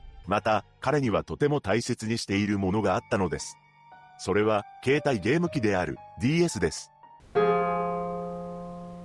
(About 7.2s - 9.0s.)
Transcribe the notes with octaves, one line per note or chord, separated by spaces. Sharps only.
F3 G#4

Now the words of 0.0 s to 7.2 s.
また、彼にはとても大切にしているものがあったのです。それは、携帯ゲーム機である DS です。